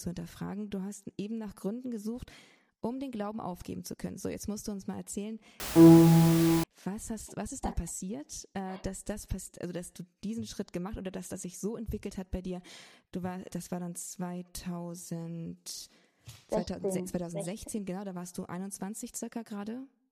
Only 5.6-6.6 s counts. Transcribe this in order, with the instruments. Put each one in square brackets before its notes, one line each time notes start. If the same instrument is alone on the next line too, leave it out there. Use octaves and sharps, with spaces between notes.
[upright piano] E3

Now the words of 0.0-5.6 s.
zu hinterfragen. Du hast eben nach Gründen gesucht, um den Glauben aufgeben zu können. So, jetzt musst du uns mal erzählen,